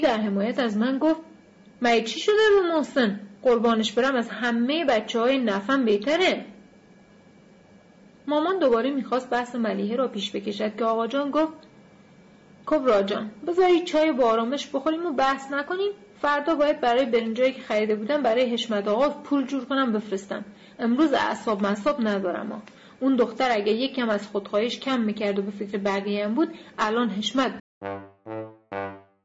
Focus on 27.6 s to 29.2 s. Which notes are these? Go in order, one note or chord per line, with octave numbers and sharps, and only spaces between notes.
G2
A2
G2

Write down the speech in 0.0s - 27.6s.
در حمایت از من گفت مگه چی شده رو محسن؟ قربانش برم از همه بچه های نفم بهتره. مامان دوباره می‌خواست بحث ملیحه را پیش بکشد که آقا جان گفت کبرا جان بذاری چای با آرامش بخوریم و بحث نکنیم. فردا باید برای برنجایی که خریده بودم برای حشمت آقا پول جور کنم بفرستم. امروز اعصاب مصاب ندارم اون دختر اگه یک کم از خودخواهیش کم می‌کرد و به فکر بقیه بود الان حشمت